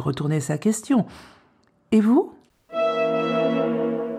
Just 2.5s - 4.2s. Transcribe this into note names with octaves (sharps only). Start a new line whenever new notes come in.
E3 A#3 C#4 E5
E5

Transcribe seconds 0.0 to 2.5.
retourner sa question. Et vous?